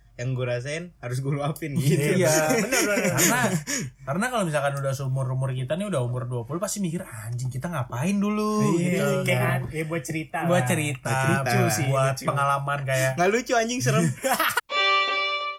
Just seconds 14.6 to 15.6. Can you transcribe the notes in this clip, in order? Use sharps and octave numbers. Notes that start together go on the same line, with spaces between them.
G4 D5
D5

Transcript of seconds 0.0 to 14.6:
yang gue rasain harus gue luapin gitu Iya, karena karena kalau misalkan udah seumur umur kita nih udah umur 20 pasti mikir anjing kita ngapain dulu Iya, gitu kayak kan. ya buat cerita buat lah. cerita, cerita. lucu sih, buat lucu. pengalaman kayak nggak lucu anjing serem